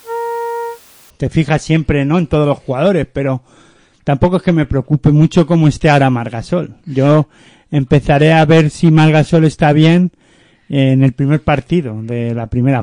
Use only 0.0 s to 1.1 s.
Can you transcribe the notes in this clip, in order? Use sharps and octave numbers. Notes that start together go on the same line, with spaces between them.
A#4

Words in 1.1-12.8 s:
te fijas siempre, ¿no? En todos los jugadores, pero tampoco es que me preocupe mucho cómo esté ahora Margasol. Yo empezaré a ver si Margasol está bien en el primer partido de la primera